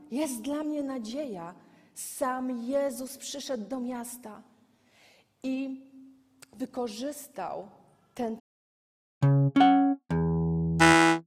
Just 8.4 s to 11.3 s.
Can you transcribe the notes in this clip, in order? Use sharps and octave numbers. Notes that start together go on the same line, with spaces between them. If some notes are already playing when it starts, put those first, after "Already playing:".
C#3
C#4 F#5
E2
E3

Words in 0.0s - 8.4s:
jest dla mnie nadzieja. Sam Jezus przyszedł do miasta i wykorzystał ten